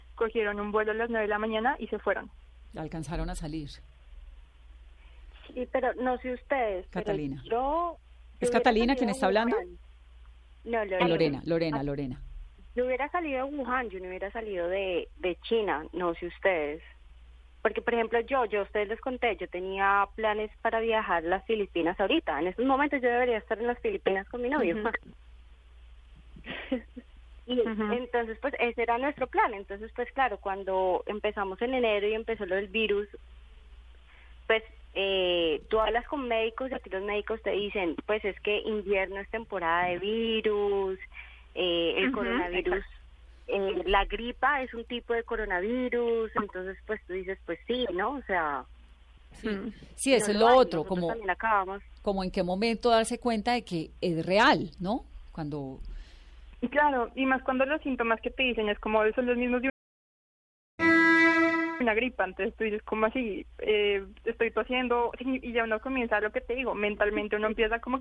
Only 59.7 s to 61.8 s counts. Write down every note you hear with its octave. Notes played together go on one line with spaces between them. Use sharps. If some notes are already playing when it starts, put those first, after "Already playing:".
E4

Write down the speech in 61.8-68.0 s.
una gripa, entonces tú dices, como así? Eh, estoy tosiendo y ya uno comienza lo que te digo, mentalmente uno empieza como